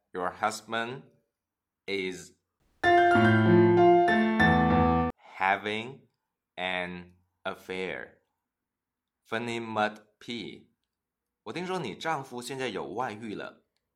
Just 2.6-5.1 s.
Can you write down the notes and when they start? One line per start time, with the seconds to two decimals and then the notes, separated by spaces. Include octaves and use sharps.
2.84 F4 A6
2.97 G6
3.11 A2 F6
3.25 G6
3.46 F3
3.77 F4
4.08 A3 A6
4.40 E2 A6
4.70 E2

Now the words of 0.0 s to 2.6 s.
your husband is